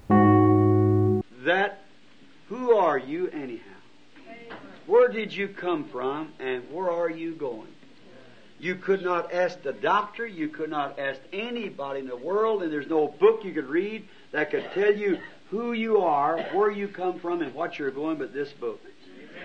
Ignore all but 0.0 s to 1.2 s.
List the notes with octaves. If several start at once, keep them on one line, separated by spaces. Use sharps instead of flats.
G#2 F#4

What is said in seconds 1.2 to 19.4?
that? Who are you anyhow? Where did you come from and where are you going? You could not ask the doctor, you could not ask anybody in the world, and there's no book you could read that could tell you who you are, where you come from, and what you're going but this book.